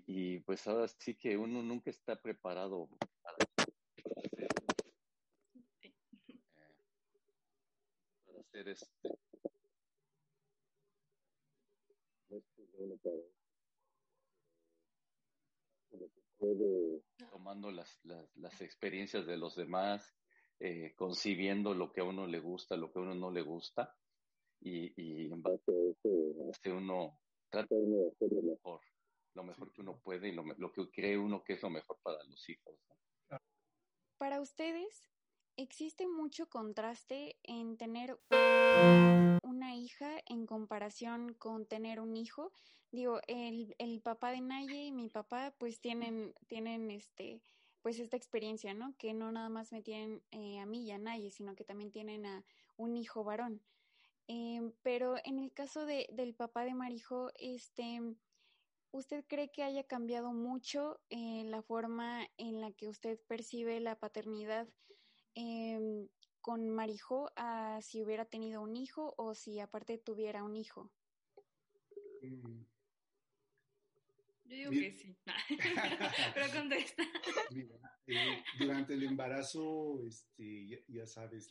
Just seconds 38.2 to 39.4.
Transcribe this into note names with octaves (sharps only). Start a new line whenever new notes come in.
A#3 A#4 C5
F3